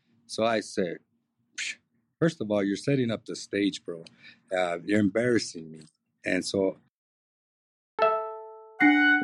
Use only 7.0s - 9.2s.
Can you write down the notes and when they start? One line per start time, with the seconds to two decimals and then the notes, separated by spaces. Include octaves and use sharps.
7.99 A4 E5
8.81 D4 F#5 A#6 C7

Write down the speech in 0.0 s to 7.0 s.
So I said, first of all, you're setting up the stage, bro. Uh, you're embarrassing me. And so,